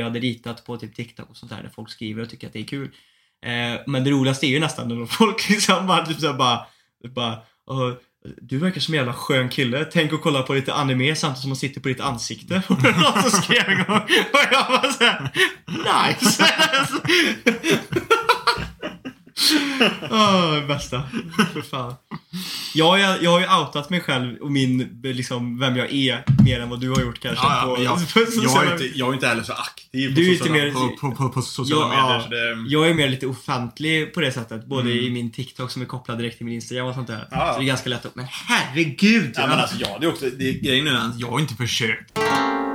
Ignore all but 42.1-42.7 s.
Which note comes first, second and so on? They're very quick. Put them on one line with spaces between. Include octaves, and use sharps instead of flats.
A3 G4 A#3 C#4 C4